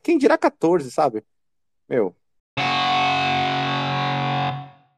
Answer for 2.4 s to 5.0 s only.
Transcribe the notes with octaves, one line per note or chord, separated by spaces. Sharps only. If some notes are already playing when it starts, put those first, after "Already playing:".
C#3 F#4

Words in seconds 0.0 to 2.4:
Quem dirá 14, sabe? Meu,